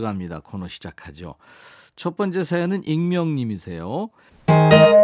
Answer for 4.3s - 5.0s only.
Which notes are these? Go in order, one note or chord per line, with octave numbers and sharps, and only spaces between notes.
D#3 G#4 C5
G#3 A#4 D#5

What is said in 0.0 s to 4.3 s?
갑니다. 코너 시작하죠. 첫 번째 사연은 익명님이세요.